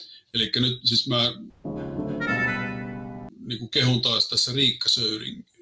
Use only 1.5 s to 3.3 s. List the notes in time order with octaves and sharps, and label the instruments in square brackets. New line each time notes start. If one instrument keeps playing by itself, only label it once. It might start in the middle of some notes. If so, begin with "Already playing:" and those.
[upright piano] D#2 C#3 F3 G#3
D2 D3 F#3 A3 C#4
[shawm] A#4
[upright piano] C#2 B2 G3 [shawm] A4
[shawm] A4
B4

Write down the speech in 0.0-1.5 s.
Eli nyt siis mä